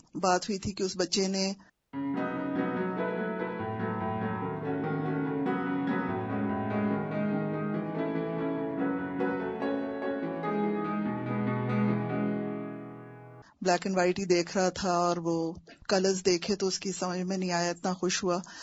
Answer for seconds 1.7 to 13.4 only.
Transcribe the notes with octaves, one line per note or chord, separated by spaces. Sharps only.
C#3
F#3 B3 D#4 F#4
C#3
F#3 B3 D#4 F#4
F#3
A3 E4 B4
F#3
A3 E4 B4
A2
F#3 A3
A2
F#3 A3
D#3
A3 C#4 F#4
D#3
A3 C#4 F#4
C#3
F#3 B3 F#4 B4
C#3
F#3 B3 F#4 B4
A2
G#3 C#4 F#4
A2
G#3 C#4 F#4
D#3
G#3 D#4
D#3
G#3 D#4
E3
A3 C#4 E4
E3
A3 C#4 E4
C#3
F#3 C#4 F#4 B4
C#3
F#3 C#4 F#4 B4
A3
C#4 F#4 C#5
A3
C#4 F#4 C#5
E3
G#3 D#4 G#4
E3
G#3 D#4 G#4
B2
G#3 B3
B2
G#3 B3
E3
G#3 C#4 F#4